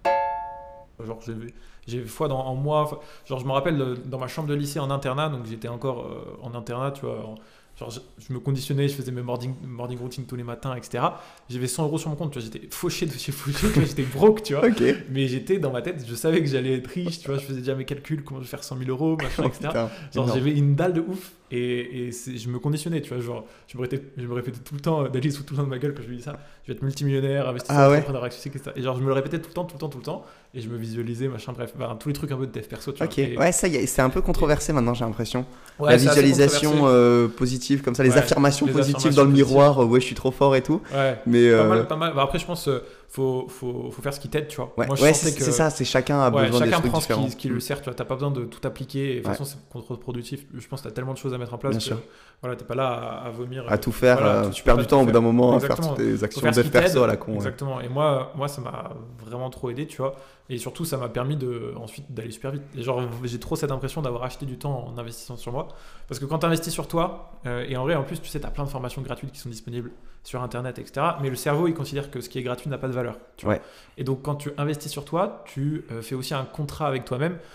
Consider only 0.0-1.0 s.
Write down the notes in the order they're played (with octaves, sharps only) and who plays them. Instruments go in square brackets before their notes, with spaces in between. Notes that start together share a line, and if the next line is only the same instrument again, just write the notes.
[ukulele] C#5 F5 A5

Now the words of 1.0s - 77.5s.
vois. Genre, j'avais, j'avais foi dans, en moi. Genre, je me rappelle euh, dans ma chambre de lycée en internat, donc j'étais encore euh, en internat, tu vois. en- Genre, je, je me conditionnais, je faisais mes morning, morning tous les matins, etc. J'avais 100 euros sur mon compte, tu vois. J'étais fauché de chez fauché. J'étais broke, tu vois. Mais j'étais dans ma tête, je savais que j'allais être riche, tu vois. Je faisais déjà mes calculs, comment je vais faire 100 000 euros, machin, Oh, etc. putain, Genre j'avais une dalle de ouf et, je me conditionnais, tu vois, genre je me répétais, je me répétais tout le temps, euh, Daily sous tout le temps de ma gueule quand je lui dis ça, je vais être multimillionnaire, investisseur, Ah ouais entrepreneur etc. Et genre je me le répétais tout le temps, tout le temps, tout le temps et je me visualisais, machin, bref, ben, tous les trucs un peu de dev perso, tu Ok, vois. Et- ouais, ça, y est, c'est un peu controversé maintenant, j'ai l'impression. Ouais, la visualisation euh, positive, comme ça, les Ouais, affirmations les positives affirmations dans le positives. miroir, euh, ouais, je suis trop fort et tout. Ouais. Mais Pas mal, pas mal. Bah, après, je pense faut, faut, faut faire ce qui t'aide, tu vois. ouais, Moi, je ouais, c'est que c'est ça, c'est chacun a Ouais, besoin des chacun prend ce qui, ce qui le sert, tu vois. T'as pas besoin de tout appliquer. Et de toute Ouais. façon, c'est contre-productif. Je pense que t'as tellement de choses à mettre en place Bien que sûr. voilà, t'es pas là à, à vomir. À tout faire, Voilà, euh, tu perds du temps au bout d'un moment à faire Exactement. toutes tes Faut actions t'aide. perso à la con. Exactement. Et moi, moi, ça m'a vraiment trop aidé, tu vois. Et surtout, ça m'a permis de ensuite d'aller super vite. Et genre, j'ai trop cette impression d'avoir acheté du temps en investissant sur moi. Parce que quand tu investis sur toi, euh, et en vrai, en plus, tu sais, tu as plein de formations gratuites qui sont disponibles sur Internet, etc. Mais le cerveau, il considère que ce qui est gratuit n'a pas de valeur. Tu vois. Ouais. Et donc, quand tu investis sur toi, tu euh, fais aussi un contrat avec toi-même,